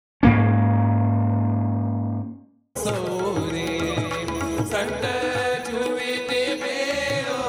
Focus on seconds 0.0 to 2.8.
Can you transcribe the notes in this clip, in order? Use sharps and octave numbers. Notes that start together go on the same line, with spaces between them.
G#2 A#3 C#4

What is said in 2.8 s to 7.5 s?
સોરે સંત જુએ તે ભેરો